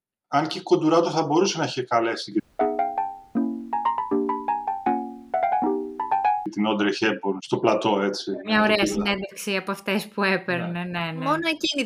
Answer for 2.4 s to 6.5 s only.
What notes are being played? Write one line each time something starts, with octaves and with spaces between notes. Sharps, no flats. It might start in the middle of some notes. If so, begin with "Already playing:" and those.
B3 D#4 G#4 E5 F#5
F5 G5
G5 A5
A#3 C#4 E4
G#5 A#5
A#5 C6
A5 B5
A#3 D4 G4
A5 B5
G#5 A#5
G5 A5
A#3 C#4 F4 F#5 G#5
E5 F#5
F5 G5
F#5 G#5
B3 D#4 G4
A5 B5
G5 A5
F#5 G#5